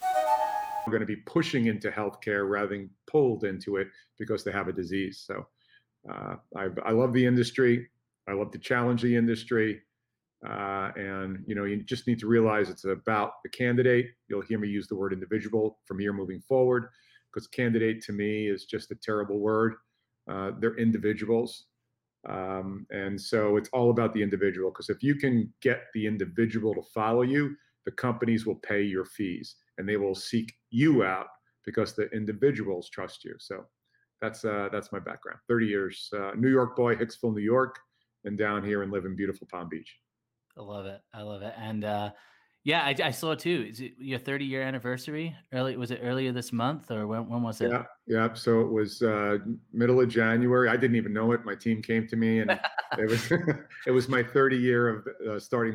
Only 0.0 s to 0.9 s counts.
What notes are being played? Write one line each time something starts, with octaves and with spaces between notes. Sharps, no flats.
F#5
D#5
A5
G#5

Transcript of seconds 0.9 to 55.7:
going to be pushing into healthcare rather than pulled into it because they have a disease. So uh, i love the industry. I love to challenge the industry. Uh, and you know, you just need to realize it's about the candidate. You'll hear me use the word individual from here moving forward, because candidate to me is just a terrible word. Uh, they're individuals, um, and so it's all about the individual. Because if you can get the individual to follow you, the companies will pay your fees and they will seek you out because the individuals trust you. So that's uh, that's my background. 30 years, uh, New York boy, Hicksville, New York, and down here and live in beautiful Palm Beach. I love it. I love it. And uh, yeah, I, I, saw it too. Is it your 30 year anniversary? Early was it earlier this month or when, when was it? Yeah, yeah. So it was uh, middle of January. I didn't even know it. My team came to me, and it was it was my 30 year of uh, starting